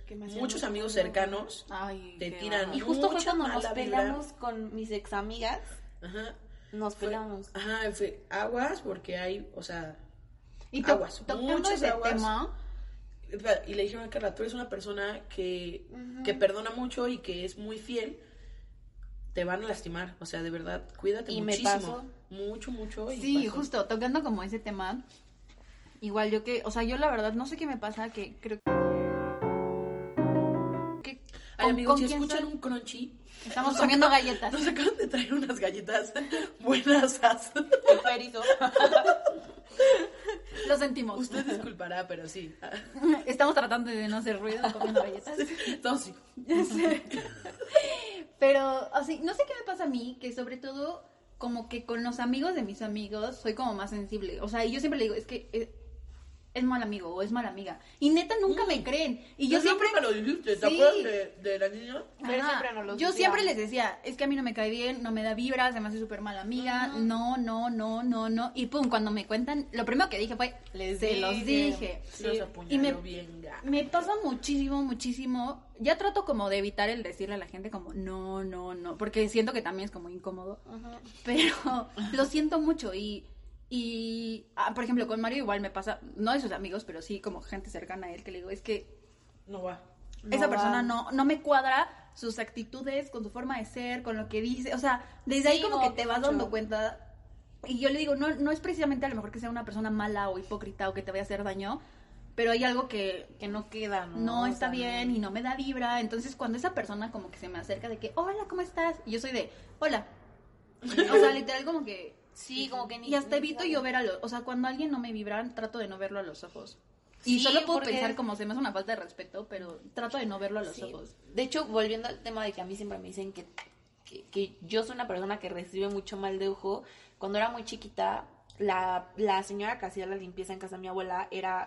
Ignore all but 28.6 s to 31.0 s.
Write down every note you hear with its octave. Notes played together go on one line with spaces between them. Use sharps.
D#2 C#3 F#3 C5
C#2 C#3 F#3 A4
C2 C3 D#3 F#3 D#4
D#4
E4
E4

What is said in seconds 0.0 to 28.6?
muchos mucho amigos cercanos Ay, te tiran. Y justo fue cuando nos vibra. peleamos con mis ex amigas, Ajá. nos Fue- peleamos. Ajá, fue aguas porque hay, o sea, Y to- aguas, tocando muchas ese aguas. tema, y le dijeron a Carla, tú eres una persona que, que perdona mucho y que es muy fiel, te van a lastimar, o sea, de verdad, cuídate Y me muchísimo. pasó. Mucho, mucho. y Sí, pasó. justo, tocando como ese tema. Igual yo que, o sea, yo la verdad no sé qué me pasa, que creo